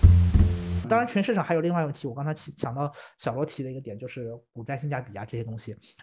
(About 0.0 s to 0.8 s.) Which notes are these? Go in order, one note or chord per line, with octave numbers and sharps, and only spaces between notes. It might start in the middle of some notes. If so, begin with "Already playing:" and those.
F2
F#2
F2